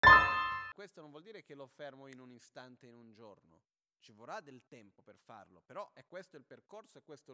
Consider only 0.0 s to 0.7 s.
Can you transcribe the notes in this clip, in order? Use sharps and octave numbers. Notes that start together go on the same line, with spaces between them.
C6 D#6 E6 A6